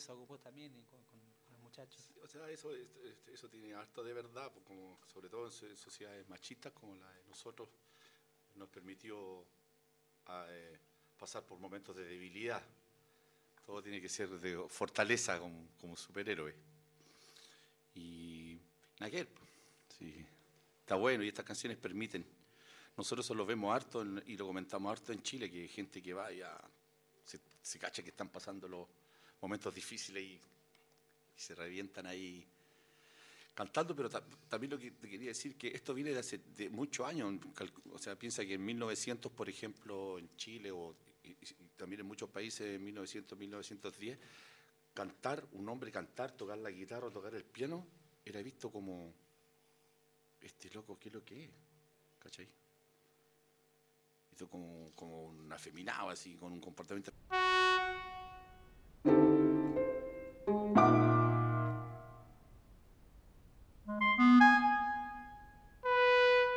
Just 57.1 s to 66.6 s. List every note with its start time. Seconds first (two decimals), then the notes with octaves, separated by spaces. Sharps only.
57.32 F#4
59.05 D3 D#3 C4 E4 G4 A4
59.76 C5
60.47 G#3
60.75 A#2 D#4 E5 F#5 D6
63.87 G#3
64.01 C6
64.18 B3
64.41 G#5
65.85 B4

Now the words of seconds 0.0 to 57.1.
eso vos también con, los muchachos. O sea, eso, es- es- eso tiene harto de verdad, como, sobre todo en sociedades machistas como la de nosotros, nos permitió ah, eh, pasar por momentos de debilidad. Todo tiene que ser de fortaleza como, como superhéroe. Y naquel, sí, está bueno y estas canciones permiten. Nosotros eso lo vemos harto en- y lo comentamos harto en Chile, que hay gente que va y ya se, se cacha que están pasando los momentos difíciles y y se revientan ahí cantando, pero ta- también lo que te quería decir que esto viene de hace de muchos años, o sea, piensa que en 1900, por ejemplo, en Chile o y- y también en muchos países en 1900, 1910, cantar, un hombre cantar, tocar la guitarra o tocar el piano, era visto como este loco, ¿qué es lo que es? ¿Cachai? Visto como, como un afeminado, así, con un comportamiento